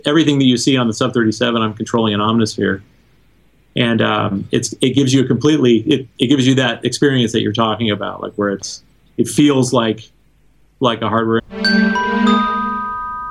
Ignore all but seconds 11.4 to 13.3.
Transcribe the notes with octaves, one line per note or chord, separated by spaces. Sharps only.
G3 A3
G6
G#3 A#3 B5
D#6